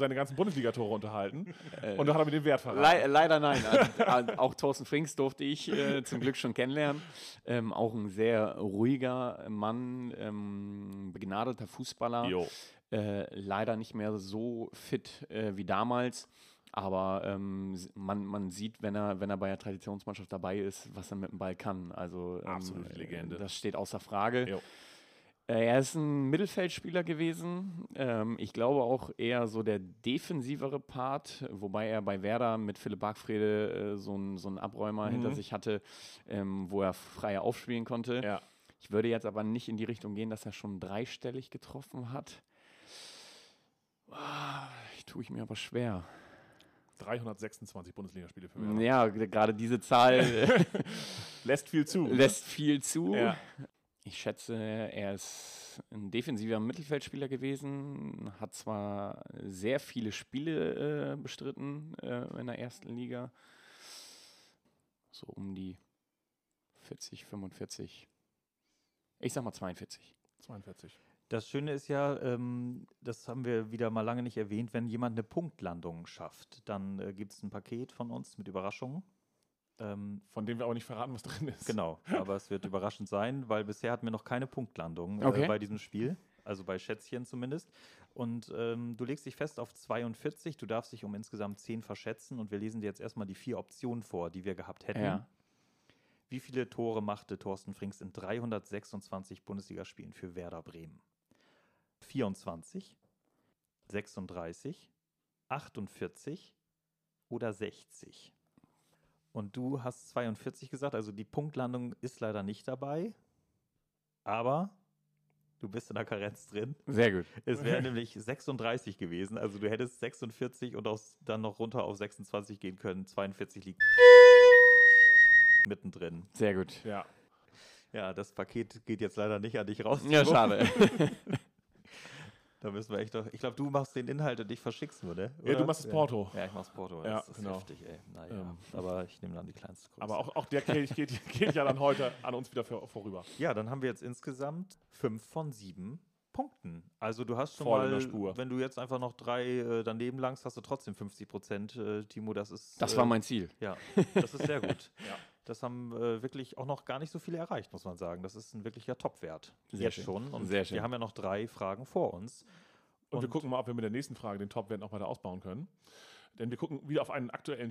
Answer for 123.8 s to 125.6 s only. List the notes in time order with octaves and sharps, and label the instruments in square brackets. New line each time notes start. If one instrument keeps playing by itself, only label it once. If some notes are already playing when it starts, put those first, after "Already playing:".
Already playing: [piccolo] A6
[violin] B4
[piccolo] A#6